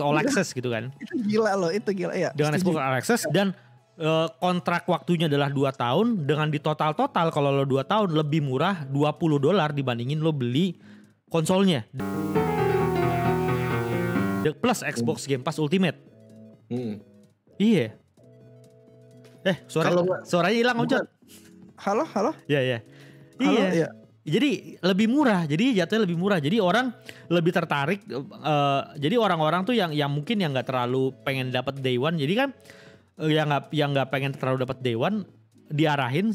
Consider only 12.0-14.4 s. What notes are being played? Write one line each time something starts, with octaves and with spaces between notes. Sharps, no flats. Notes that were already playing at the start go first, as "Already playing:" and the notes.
Already playing: G2 G#4
D#3
E2 A4
G#4
B2 G4
F#4
E2 F#4
F4
B2
F4
E2 F#4
B2
A#2
F3
G2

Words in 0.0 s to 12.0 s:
All iya. Access gitu kan. Itu gila loh, itu gila ya. Dengan Xbox All Access ya. dan uh, kontrak waktunya adalah 2 tahun dengan di total-total kalau lo 2 tahun lebih murah 20 dolar dibandingin lo beli konsolnya